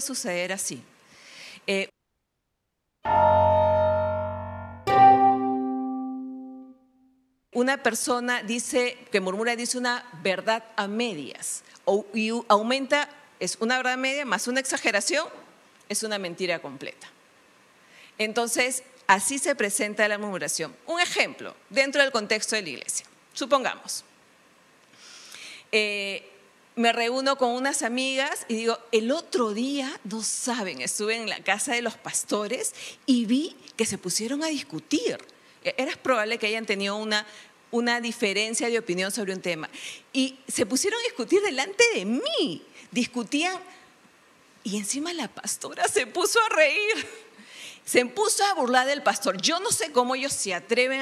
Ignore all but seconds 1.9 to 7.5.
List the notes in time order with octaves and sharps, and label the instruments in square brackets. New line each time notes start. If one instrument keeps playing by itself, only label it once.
[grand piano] F#1 F5 [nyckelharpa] D#5 [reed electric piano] A5 A#5
[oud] C4 G4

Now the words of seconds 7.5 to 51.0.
una persona dice, que murmura dice una verdad a medias y aumenta, es una verdad media más una exageración, es una mentira completa. Entonces, así se presenta la murmuración. Un ejemplo, dentro del contexto de la iglesia. Supongamos, eh, me reúno con unas amigas y digo, el otro día, no saben, estuve en la casa de los pastores y vi que se pusieron a discutir. E, era probable que hayan tenido una, una diferencia de opinión sobre un tema. Y se pusieron a discutir delante de mí. Discutían y encima la pastora se puso a reír. Se puso a burlar del pastor. Yo no sé cómo ellos se atreven